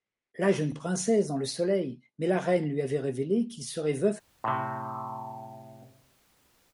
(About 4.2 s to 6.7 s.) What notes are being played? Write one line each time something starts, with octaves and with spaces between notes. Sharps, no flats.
A2 C3